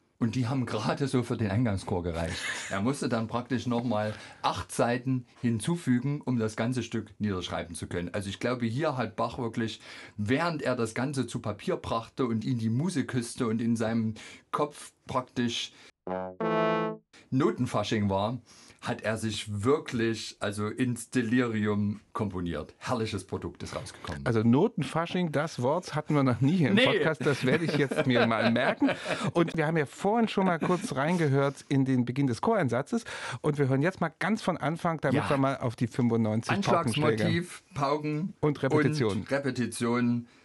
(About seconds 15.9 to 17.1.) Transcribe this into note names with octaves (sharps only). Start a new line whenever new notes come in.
F#2
E3 F3 A3